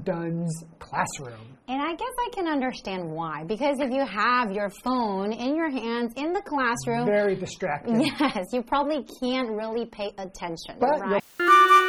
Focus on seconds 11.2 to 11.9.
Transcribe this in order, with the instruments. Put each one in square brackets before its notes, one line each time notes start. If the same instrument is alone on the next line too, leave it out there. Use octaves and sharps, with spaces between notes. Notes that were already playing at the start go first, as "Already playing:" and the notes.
[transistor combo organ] F4
[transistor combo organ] F#4 [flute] D6
[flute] D6